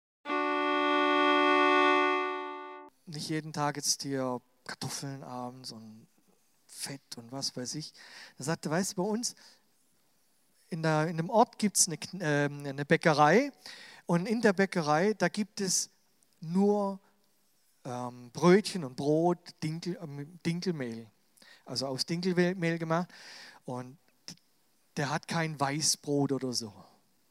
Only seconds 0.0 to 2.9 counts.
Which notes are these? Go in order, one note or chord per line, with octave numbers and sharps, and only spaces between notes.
D4 F#4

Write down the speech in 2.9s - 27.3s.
nicht jeden Tag jetzt hier Kartoffeln abends und Fett und was weiß ich. Er sagte, weißt du, bei uns in, der, in dem Ort gibt es eine, äh, eine Bäckerei und in der Bäckerei, da gibt es nur ähm, Brötchen und Brot, Dinkel, äh, Dinkelmehl, also aus Dinkelmehl gemacht. Und der hat kein Weißbrot oder so.